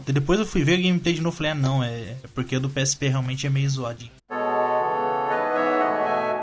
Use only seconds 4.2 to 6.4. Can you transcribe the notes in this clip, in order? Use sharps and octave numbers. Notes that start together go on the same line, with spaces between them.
B2 G#3 B3 A4 C#5
C#3 E3 B3
G#2 E3 B3 B4 D#5
C#5 E5
B2 A3 D#5 F#5
E5 G#5